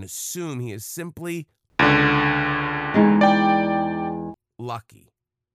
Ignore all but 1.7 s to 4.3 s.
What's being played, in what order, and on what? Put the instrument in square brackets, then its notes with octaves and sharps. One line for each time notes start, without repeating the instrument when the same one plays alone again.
[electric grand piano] C#2 D3
[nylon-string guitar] E2 G#3 D#4
[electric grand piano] D5 G5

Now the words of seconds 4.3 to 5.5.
lucky.